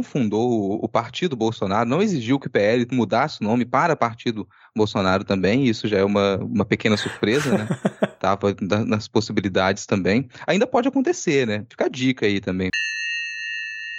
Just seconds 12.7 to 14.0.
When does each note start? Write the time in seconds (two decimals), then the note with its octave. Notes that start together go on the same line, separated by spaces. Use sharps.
12.73 A6 A#6 E7 F7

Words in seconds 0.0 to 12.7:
fundou o partido Bolsonaro, não exigiu que o PL mudasse o nome para Partido Bolsonaro também, isso já é uma, uma pequena surpresa, né? Tava nas possibilidades também. Ainda pode acontecer, né? Fica a dica aí também